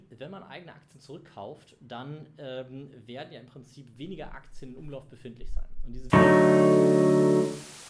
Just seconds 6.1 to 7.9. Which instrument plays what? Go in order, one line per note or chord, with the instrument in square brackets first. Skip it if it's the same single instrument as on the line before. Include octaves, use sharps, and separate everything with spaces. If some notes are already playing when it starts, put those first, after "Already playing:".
[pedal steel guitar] D3 F#3 A3 D#4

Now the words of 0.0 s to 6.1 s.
Wenn man eigene Aktien zurückkauft, dann ähm, werden ja im Prinzip weniger Aktien in Umlauf befindlich sein. Und diese